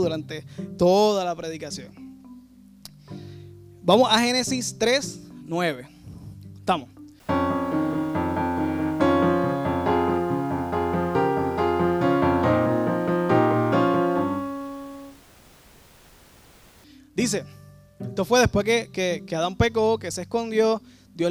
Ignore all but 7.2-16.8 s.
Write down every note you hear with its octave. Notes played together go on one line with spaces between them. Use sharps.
F2 C#4
F2
D#3
D#3
F2
F2
D#3
D#3
F2 C#4 F4
F3
C#3
F2
F2 F4 G#4
F3
C#3
F2
F2 F4 G#4
F3
C#3 G4 A#4
F2
F2 F4 G#4
F3
C#3 C#4 F4
F2
A#2 C4 D#4
A#2
F3
F3
A#2 D#4 G4
A#2
F3 C#4 F4
F3
G2 C#4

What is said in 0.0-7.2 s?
durante toda la predicación. Vamos a Génesis 3, 9. Estamos.